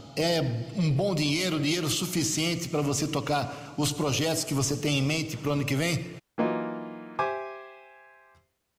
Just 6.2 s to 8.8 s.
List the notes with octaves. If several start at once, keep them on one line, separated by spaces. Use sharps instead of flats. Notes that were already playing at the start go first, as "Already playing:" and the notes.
E3 F#3 A#3 D#4 F4
G4 C5 E5 G#5 D6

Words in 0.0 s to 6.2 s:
É um bom dinheiro, dinheiro suficiente para você tocar os projetos que você tem em mente para o ano que vem?